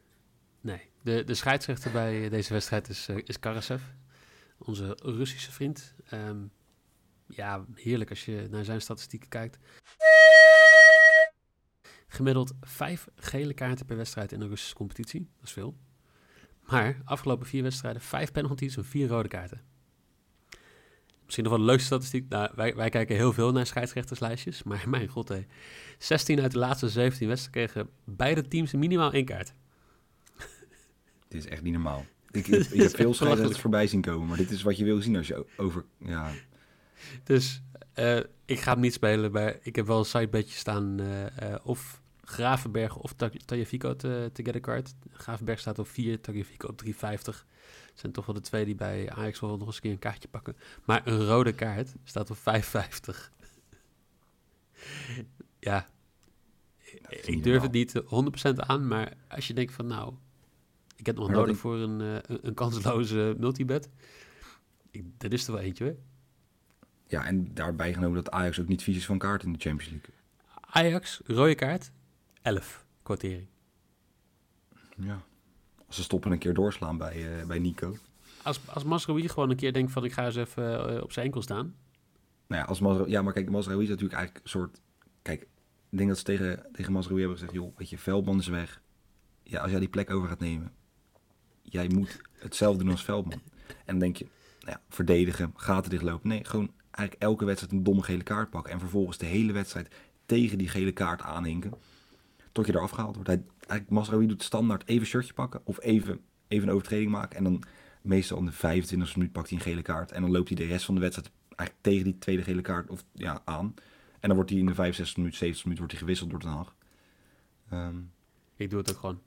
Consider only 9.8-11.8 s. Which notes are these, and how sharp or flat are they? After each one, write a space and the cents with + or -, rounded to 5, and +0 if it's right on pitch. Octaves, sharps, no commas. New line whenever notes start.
D#5 +35